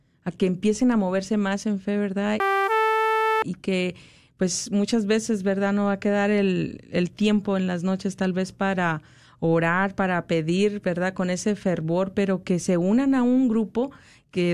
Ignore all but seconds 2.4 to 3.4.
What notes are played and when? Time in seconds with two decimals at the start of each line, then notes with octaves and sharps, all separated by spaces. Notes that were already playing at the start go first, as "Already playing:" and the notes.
Already playing: G4
2.69 A4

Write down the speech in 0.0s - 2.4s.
a que empiecen a moverse más en fe, ¿verdad?